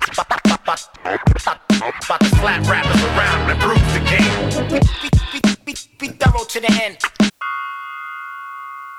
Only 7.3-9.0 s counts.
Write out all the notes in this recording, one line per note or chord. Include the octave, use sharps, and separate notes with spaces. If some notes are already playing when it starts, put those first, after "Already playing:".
C#6 D#6 F6 F#6 C7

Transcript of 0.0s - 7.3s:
About to slap rappers around and improve the game. Be, be, be, be, thorough to the end.